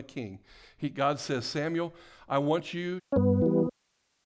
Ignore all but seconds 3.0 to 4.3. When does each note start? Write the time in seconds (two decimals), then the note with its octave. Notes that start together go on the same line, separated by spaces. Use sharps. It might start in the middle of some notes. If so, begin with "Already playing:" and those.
3.12 C#4
3.16 G2 B3
3.42 E3 G3